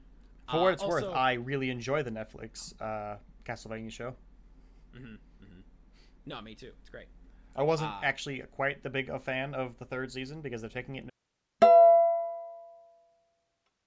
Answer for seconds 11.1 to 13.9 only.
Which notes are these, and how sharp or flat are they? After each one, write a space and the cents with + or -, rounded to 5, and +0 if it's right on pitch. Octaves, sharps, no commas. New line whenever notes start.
B4 +0 E5 +45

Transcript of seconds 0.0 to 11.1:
For Uh, what it's worth, I really enjoy the Netflix uh, Castlevania show. No, me too. It's great. I wasn't Ah. actually quite the big a fan of the third season because they're taking it in